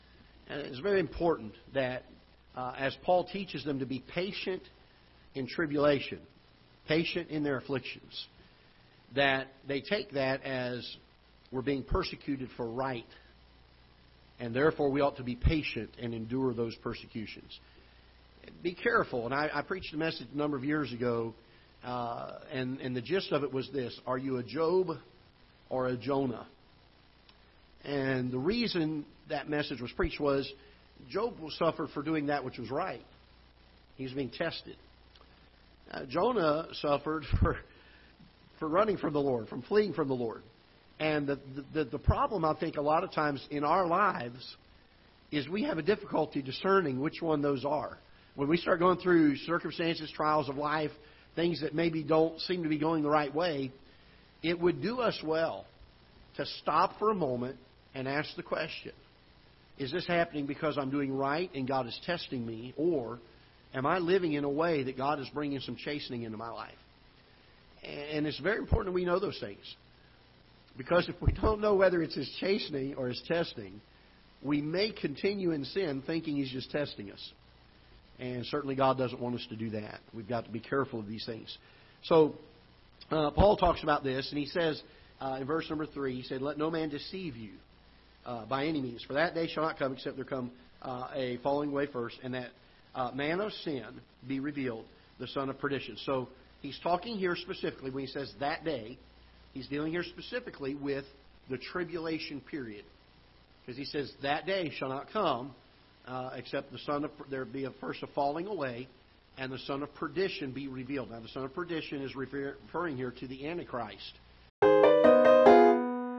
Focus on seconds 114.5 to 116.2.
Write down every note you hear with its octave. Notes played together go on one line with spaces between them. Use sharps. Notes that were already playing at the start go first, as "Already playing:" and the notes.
D#3 G#4 C5
B4 D5
B3 C5 D#5
C5 D#5
B3 F4 G#4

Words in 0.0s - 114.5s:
And it's very important that, uh, as Paul teaches them to be patient in tribulation, patient in their afflictions, that they take that as we're being persecuted for right. And therefore, we ought to be patient and endure those persecutions. Be careful. And I, I preached a message a number of years ago uh, and, and the gist of it was this Are you a Job or a Jonah? And the reason that message was preached was Job suffered for doing that which was right. He was being tested. Uh, Jonah suffered for for running from the Lord, from fleeing from the Lord. And the, the, the problem, I think, a lot of times in our lives is we have a difficulty discerning which one those are. When we start going through circumstances, trials of life, things that maybe don't seem to be going the right way, it would do us well to stop for a moment and ask the question Is this happening because I'm doing right and God is testing me, or am I living in a way that God is bringing some chastening into my life? And it's very important that we know those things. Because if we don't know whether it's His chastening or His testing, we may continue in sin thinking He's just testing us. And certainly God doesn't want us to do that. We've got to be careful of these things. So, uh, Paul talks about this, and he says uh, in verse number 3, he said, Let no man deceive you uh, by any means, for that day shall not come except there come uh, a falling away first, and that uh, man of sin be revealed, the son of perdition. So, he's talking here specifically when he says that day, he's dealing here specifically with the tribulation period. Because he says, That day shall not come uh, except the son of there be a first a falling away, and the son of perdition be revealed. Now, the son of perdition is referring here to the Antichrist,